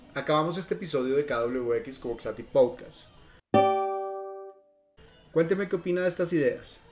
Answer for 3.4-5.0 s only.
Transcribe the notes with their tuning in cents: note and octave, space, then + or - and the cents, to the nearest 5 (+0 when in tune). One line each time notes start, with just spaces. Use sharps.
G4 -15 D5 +0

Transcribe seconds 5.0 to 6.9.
Cuénteme qué opina de estas ideas.